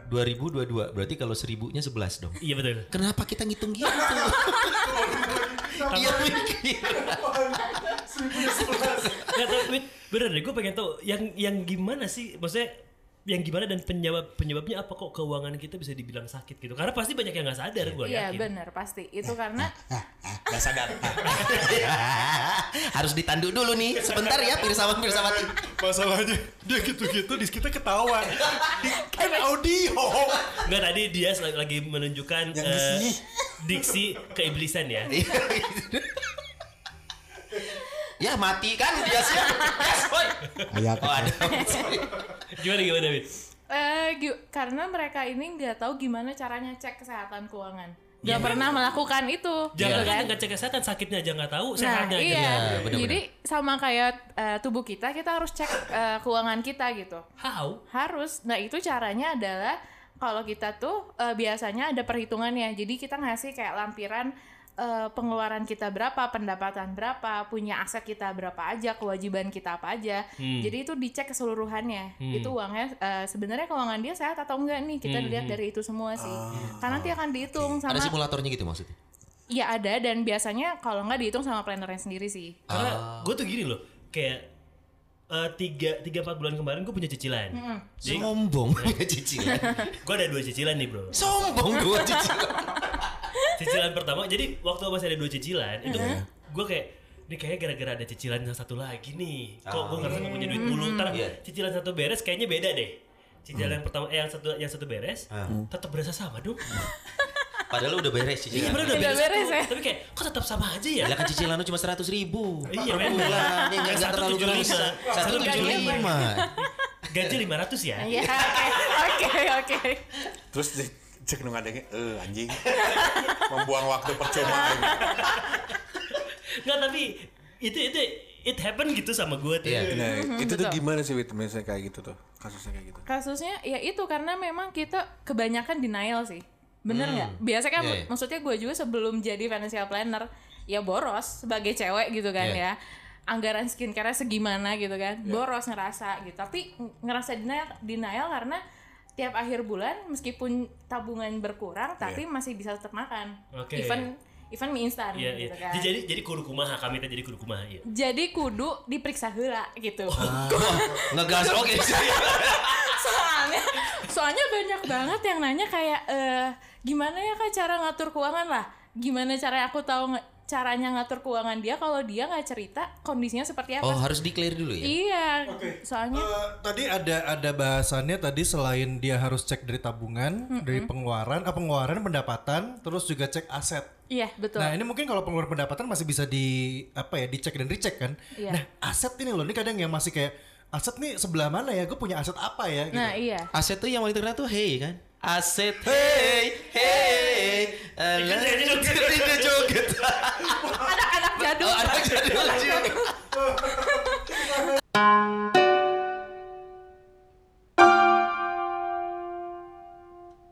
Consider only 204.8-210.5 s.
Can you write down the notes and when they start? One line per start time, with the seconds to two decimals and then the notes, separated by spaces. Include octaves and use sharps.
204.95 G#3
205.54 F#4 D5
207.78 F4 G5 D6 F6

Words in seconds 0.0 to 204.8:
2022. Berarti kalau seribunya 11 dong. Iya betul. Kenapa kita ngitung gitu? Dia mikir. Nggak tahu, Wid, bener deh, gue pengen tahu yang yang gimana sih, maksudnya yang gimana dan penyebab penyebabnya apa kok keuangan kita bisa dibilang sakit gitu? Karena pasti banyak yang nggak sadar gue Iya, yakin. benar pasti. Itu karena Gak sadar. Harus ditandu dulu nih. Sebentar ya Pirsawan Pirsawati. Masalahnya dia gitu-gitu di kita ketawa. Di kan audio. Nggak tadi dia lagi, lagi menunjukkan Yang eh, sini. diksi keiblisan ya. ya mati kan dia sih. Yes, boy. Ayat. Oh, ada. Gimana gimana, Wid? eh, gi- karena mereka ini nggak tahu gimana caranya cek kesehatan keuangan. Ya, Gak pernah melakukan itu, Jangan gitu kan? kan nggak cek kesehatan, sakitnya aja nggak tahu, Nah, sehatnya aja. iya. Ya. Jadi sama kayak eh, tubuh kita, kita harus cek eh, keuangan kita gitu. How? Harus. Nah, itu caranya adalah kalau kita tuh eh, biasanya ada perhitungannya. Jadi kita ngasih kayak lampiran eh, pengeluaran kita berapa, pendapatan berapa, punya aset kita berapa aja, kewajiban kita apa aja. Hmm. Jadi itu dicek keseluruhannya. Itu uangnya eh, sebenarnya keuangan dia sehat atau enggak nih. Kita Hmm, lihat dari itu semua sih. Karena nanti akan dihitung sama Ada simulatornya gitu maksudnya. Iya ada dan biasanya kalau nggak dihitung sama plannernya sendiri sih. Karena gue tuh gini loh, kayak eh, tiga tiga empat bulan kemarin gue punya cicilan. Jadi Sombong punya cicilan. gue ada dua cicilan nih bro. Sombong dua cicilan. Cicilan pertama, jadi waktu masih ada dua cicilan itu gue kayak ini kayaknya gara-gara ada cicilan yang satu lagi nih. Kok gue ngerasa gak punya duit mulu. Ntar Iya. cicilan satu beres kayaknya beda deh. Cicilan yang pertama, eh yang satu yang satu beres, tetap berasa sama dong. Padahal udah beres Iya, cicilan. padahal udah Udah beres, beres ya? Tapi kayak kok tetap sama aja ya? Lah kan cicilan lu cuma 100 ribu. Iya, Per bulan. Ya, Yang nggak satu terlalu 75. keras. Satu 175. Gaji 500 ya? Iya, oke, oke, oke. Terus cek, nung adanya, eh anjing. Membuang waktu percuma. Nggak, tapi itu itu it happen gitu sama gue tuh. Iya. Nah, itu tuh betul. gimana sih Wit, misalnya kayak gitu tuh? Kasusnya kayak gitu. Kasusnya ya itu karena memang kita kebanyakan denial sih. Bener nggak? Biasa kan Iya, iya. maksudnya gue juga sebelum jadi financial planner ya boros sebagai cewek gitu kan Iya. ya. Anggaran skincare segimana gitu kan. Boros ngerasa gitu. Tapi ng- ngerasa denial, denial karena tiap akhir bulan meskipun tabungan berkurang tapi masih bisa tetap makan. Oke. Even even mie instan Iya, iya. gitu kan. Jadi jadi kudu kumaha kami teh jadi kudu kumaha iya. Jadi kudu diperiksa heula gitu. Wah, ngegas oke sih. soalnya soalnya banyak banget yang nanya kayak eh gimana ya kak cara ngatur keuangan lah gimana cara aku tahu caranya ngatur keuangan dia kalau dia nggak cerita kondisinya seperti apa Oh, harus di-clear dulu ya? iya Oke. soalnya Eh, tadi ada ada bahasannya tadi selain dia harus cek dari tabungan, dari pengeluaran, apa pengeluaran pendapatan, terus juga cek aset. iya betul Nah ini mungkin kalau pengeluaran pendapatan masih bisa di apa ya dicek dan dicek kan. Iya. Nah aset ini loh, ini kadang yang masih kayak aset nih sebelah mana ya? Gue punya aset apa ya? Gitu. nah iya Aset tuh yang paling terkenal tuh hey kan? Aset hey hey. Alah, Tidak joget. anak-anak jadul Oh, anak jadul.